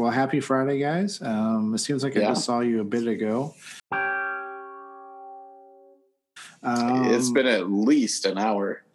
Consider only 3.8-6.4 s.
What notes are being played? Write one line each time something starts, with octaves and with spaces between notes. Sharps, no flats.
C#4 G4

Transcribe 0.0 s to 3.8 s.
Well, happy Friday, guys. Um, it seems like I just saw you a bit ago.